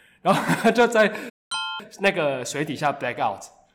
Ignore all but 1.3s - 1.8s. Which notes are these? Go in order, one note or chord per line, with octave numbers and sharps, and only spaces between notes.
A5 C6 F6 G7